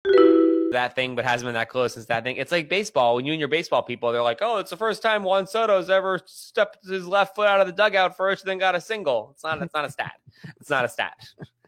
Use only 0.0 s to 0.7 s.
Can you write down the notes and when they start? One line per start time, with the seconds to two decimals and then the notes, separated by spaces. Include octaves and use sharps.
0.05 G4
0.09 F#4
0.13 B4
0.18 E4